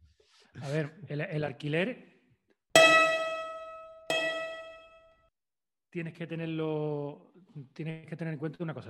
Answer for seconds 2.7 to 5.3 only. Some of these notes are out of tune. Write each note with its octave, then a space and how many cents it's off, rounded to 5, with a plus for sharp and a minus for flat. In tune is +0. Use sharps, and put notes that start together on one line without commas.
E5 -35
E5 -20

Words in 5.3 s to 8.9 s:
tienes que tenerlo, tienes que tener en cuenta una cosa.